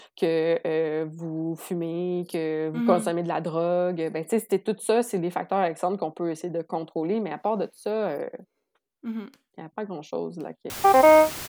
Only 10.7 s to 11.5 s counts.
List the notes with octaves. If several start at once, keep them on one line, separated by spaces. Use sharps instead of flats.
G4
C4
D#4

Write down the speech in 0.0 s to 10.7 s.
que euh, vous fumez, que vous Mhm. consommez de la drogue, ben, tu sais, c'était tout ça, c'est des facteurs externes qu'on peut essayer de contrôler, mais à part de tout ça, Mhm. Il n'y a pas grand-chose